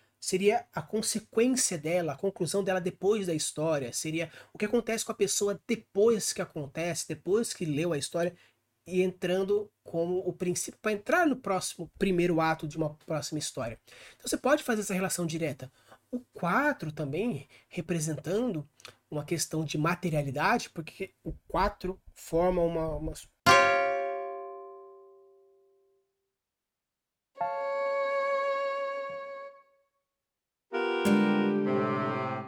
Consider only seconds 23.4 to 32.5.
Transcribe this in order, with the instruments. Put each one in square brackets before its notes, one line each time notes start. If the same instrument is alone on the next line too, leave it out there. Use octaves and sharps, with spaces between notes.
[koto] F4 G4 C#5
[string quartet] C#5 [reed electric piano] F5 A5
[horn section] B3 F4 A#4 [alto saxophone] G4
[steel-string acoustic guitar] D3 G3 [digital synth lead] G#3
[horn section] A2 C3